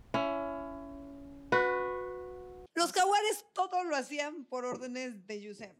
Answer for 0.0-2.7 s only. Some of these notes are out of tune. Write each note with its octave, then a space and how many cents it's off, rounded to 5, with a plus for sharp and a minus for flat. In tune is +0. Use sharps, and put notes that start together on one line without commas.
C#4 +20 E4 +25
F#4 -15 B4 +10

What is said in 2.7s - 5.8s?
Los jaguares todo lo hacían por órdenes de Yusef.